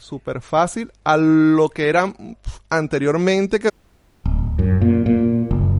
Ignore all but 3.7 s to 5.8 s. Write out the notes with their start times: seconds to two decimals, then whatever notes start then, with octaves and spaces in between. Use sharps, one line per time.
4.25 D1
4.59 F#2
4.81 A#2
5.06 A#2
5.51 F#1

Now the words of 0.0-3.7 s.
súper fácil a lo que era anteriormente, que